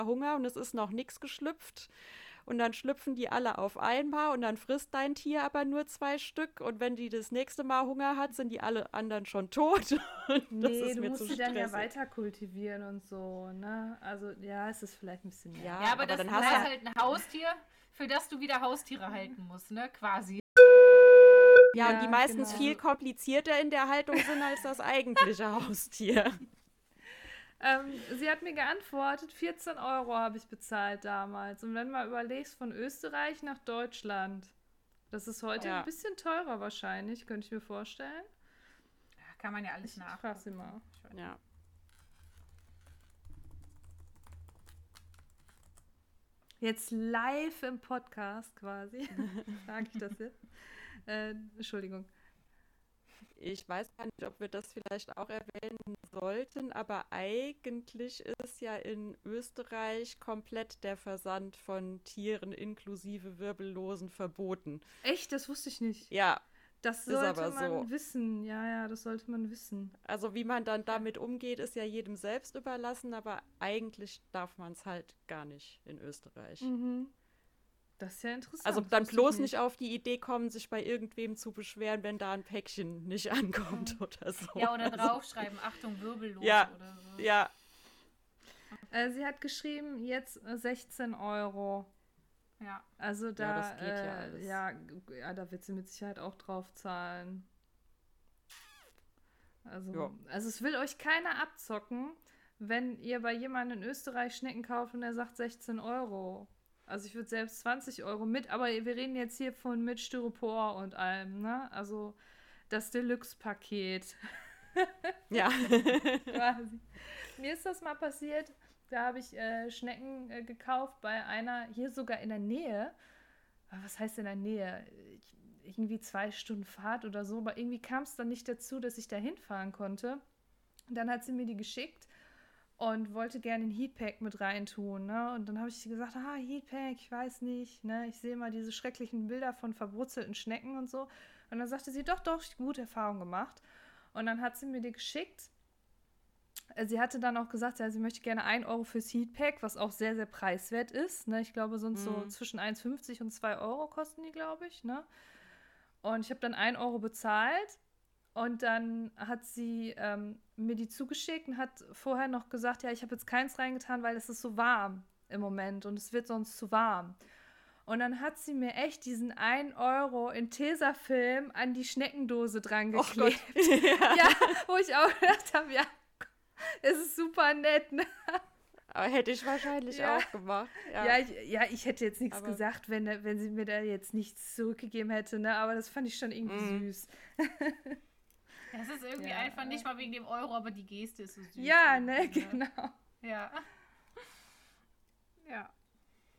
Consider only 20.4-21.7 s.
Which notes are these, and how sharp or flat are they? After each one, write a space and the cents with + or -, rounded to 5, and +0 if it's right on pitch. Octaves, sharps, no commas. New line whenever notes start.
B4 +10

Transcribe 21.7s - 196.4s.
Ja, und Ja, die meistens genau. viel komplizierter in der Haltung sind als das eigentliche Haustier. Ähm, sie hat mir geantwortet, 14 Euro habe ich bezahlt damals. Und wenn du mal überlegst, von Österreich nach Deutschland, das ist heute Ja. ein bisschen teurer wahrscheinlich, könnte ich mir vorstellen. Kann man ja alles Ich nach. frage sie mal. Ja. Jetzt live im Podcast quasi, sage ich das jetzt. Äh, Entschuldigung. Ich weiß gar nicht, ob wir das vielleicht auch erwähnen sollten, aber eigentlich ist ja in Österreich komplett der Versand von Tieren inklusive Wirbellosen verboten. Echt? Das wusste ich nicht. Ja. Das sollte man so. wissen. Ja, ja, das sollte man wissen. Also wie man dann damit umgeht, ist ja jedem selbst überlassen, aber eigentlich darf man es halt gar nicht in Österreich. Mhm. Das ist ja interessant. Also dann bloß nicht. auf die Idee kommen, sich bei irgendwem zu beschweren, wenn da ein Päckchen nicht ankommt ja. oder so. Ja, oder also draufschreiben, Achtung, wirbellos ja. oder so. Ja. Äh, sie hat geschrieben, jetzt 16 Euro. Ja. Also da, ja, das geht ja, äh, alles. ja, ja, da wird sie mit Sicherheit auch drauf zahlen. Also, ja. also es will euch keiner abzocken, wenn ihr bei jemandem in Österreich Schnecken kauft und er sagt 16 Euro. Also ich würde selbst 20 Euro mit, aber wir reden jetzt hier von mit Styropor und allem, ne? Also das Deluxe-Paket. ja. Quasi. Mir ist das mal passiert, da habe ich äh, Schnecken äh, gekauft bei einer, hier sogar in der Nähe. Was heißt in der Nähe? Ich, irgendwie zwei Stunden Fahrt oder so, aber irgendwie kam es dann nicht dazu, dass ich da hinfahren konnte. Und dann hat sie mir die geschickt und wollte gerne ein Heatpack mit reintun. Ne? Und dann habe ich gesagt, ah, Heatpack, ich weiß nicht. Ne? Ich sehe mal diese schrecklichen Bilder von verwurzelten Schnecken und so. Und dann sagte sie, doch, doch, ich gute Erfahrung gemacht. Und dann hat sie mir die geschickt. Sie hatte dann auch gesagt, ja, sie möchte gerne 1 Euro fürs Heatpack, was auch sehr, sehr preiswert ist. Ne? Ich glaube, sonst mhm. so zwischen 1,50 und 2 Euro kosten die, glaube ich. Ne? Und ich habe dann 1 Euro bezahlt und dann hat sie ähm, mir die zugeschickt und hat vorher noch gesagt, ja, ich habe jetzt keins reingetan, weil es ist so warm im Moment und es wird sonst zu warm. Und dann hat sie mir echt diesen 1 Euro in Tesafilm an die Schneckendose dran geklebt. Oh ja. ja. wo ich auch gedacht habe, ja, es ist super nett. Ne? Aber hätte ich wahrscheinlich ja. auch gemacht. Ja, ja ich, ja, ich hätte jetzt nichts Aber gesagt, wenn, wenn sie mir da jetzt nichts zurückgegeben hätte, ne? Aber das fand ich schon irgendwie mm. süß. Das ist irgendwie ja. einfach nicht mal wegen dem Euro, aber die Geste ist so süß. Ja, ne, genau. Ja. Ja.